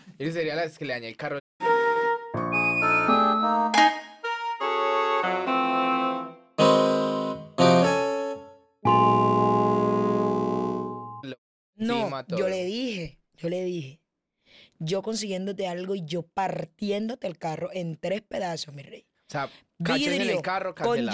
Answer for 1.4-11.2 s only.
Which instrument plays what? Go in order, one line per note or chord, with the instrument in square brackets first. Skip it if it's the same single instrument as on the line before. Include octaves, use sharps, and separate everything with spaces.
[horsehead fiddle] A#4
[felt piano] A#1 C#6
[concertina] G#4 [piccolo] D#7
[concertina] D#4 A4 F6
[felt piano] A3 [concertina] D4 G4 G#4 [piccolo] E6
[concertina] A#3 D#4
[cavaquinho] D#4 G#5 [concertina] A#5 [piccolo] C7
[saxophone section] A#4
C#4 F#4 G#4 A4 C#5
F2 F#3
E3 F3 A3 C4
[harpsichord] D#3 G#3 C4 F#4 B4 C5
C3 F3 D#4 F#4 G4 D6
C#4 A4 G#5
[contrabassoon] B1 [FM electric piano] A#2 [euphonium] G#3 [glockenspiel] G#5 C6 F7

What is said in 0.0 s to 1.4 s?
Y sería las que le daña el carro.